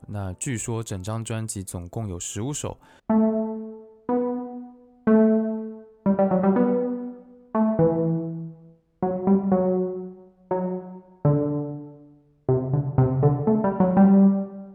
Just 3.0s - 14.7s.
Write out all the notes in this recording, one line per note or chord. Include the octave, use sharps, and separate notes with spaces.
A3
B3
A3
G3
G3
F#3
G3
B3
A3
E3
F#3
G3
F#3
F#3
D3
C3
D3
C3
D3
A3
G3
F#3
G3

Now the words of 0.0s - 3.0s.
那据说整张专辑总共有十五首，